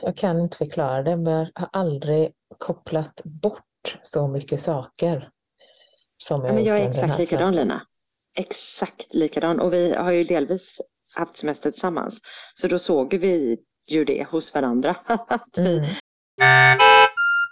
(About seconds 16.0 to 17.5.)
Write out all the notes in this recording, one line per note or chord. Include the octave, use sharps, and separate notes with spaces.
C3 F#5 A6
A4 C5 G#5 B5
F6